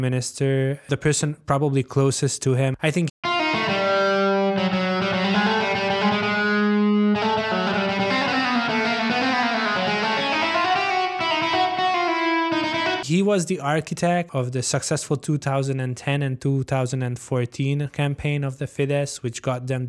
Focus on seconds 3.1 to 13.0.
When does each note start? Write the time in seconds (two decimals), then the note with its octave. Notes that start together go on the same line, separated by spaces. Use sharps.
3.25 F4
3.39 D#4
3.54 A3
3.69 G3
4.58 F#3
4.73 F#3
5.02 G3
5.13 F#3
5.24 G3
5.34 G#3
5.46 A3
5.60 G3
5.75 G3
5.90 G3
6.01 G#3
6.12 G#3
6.23 G#3
7.16 G#3
7.22 A3
7.37 A3
7.51 F#3
7.67 G3
7.73 G#3
7.78 G3
7.89 G3
8.00 G3
8.10 C4
8.21 C#4
8.28 B3
8.32 C4
8.44 B3
8.55 A#3
8.69 A3
8.85 A#3
8.99 A3
9.10 B3
9.21 C4
9.33 B3
9.43 A#3
9.54 A3
9.65 G#3
9.76 F#3
9.87 G#3
10.02 A3
10.17 C#4
10.32 D#4
10.42 E4
10.54 F4
10.64 F#4
10.76 G4
10.90 F#4
11.21 E4
11.31 D#4
11.42 E4
11.53 F#4
11.79 F#4
11.94 F4
12.08 E4
12.52 D#4
12.64 D#4
12.74 E4
12.86 F#4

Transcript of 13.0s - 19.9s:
he was the architect of the successful 2010 and 2014 campaign of the Fidesz, which got them